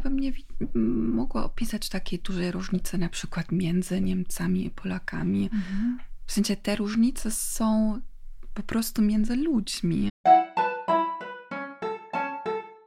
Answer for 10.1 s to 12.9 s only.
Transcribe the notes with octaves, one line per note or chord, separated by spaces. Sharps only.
E4 F#5
B4 A5
E4 B5
B4
C#4
A4
C#4 A5
A4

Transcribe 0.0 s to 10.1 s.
bym nie mogła opisać takiej dużej różnicy na przykład między Niemcami i Polakami. Mhm. W sensie te różnice są po prostu między ludźmi.